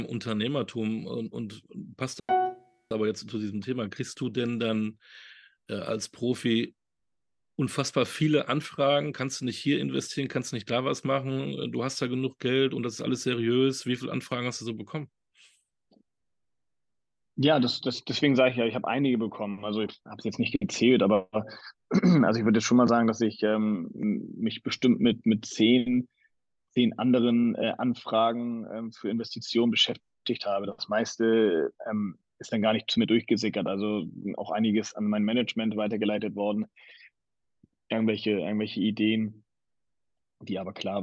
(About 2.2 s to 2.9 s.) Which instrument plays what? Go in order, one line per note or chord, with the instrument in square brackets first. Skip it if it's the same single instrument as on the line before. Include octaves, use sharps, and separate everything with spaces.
[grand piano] F#4 F#5